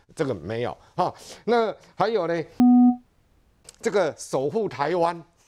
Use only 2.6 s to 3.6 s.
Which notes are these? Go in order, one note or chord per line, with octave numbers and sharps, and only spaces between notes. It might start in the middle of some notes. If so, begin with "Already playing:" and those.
Already playing: B3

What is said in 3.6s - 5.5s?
这个守护台湾、